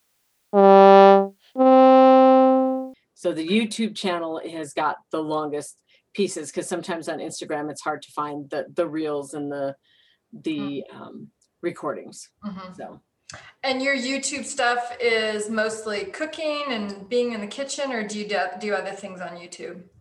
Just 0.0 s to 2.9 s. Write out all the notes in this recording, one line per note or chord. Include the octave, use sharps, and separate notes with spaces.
G3
C4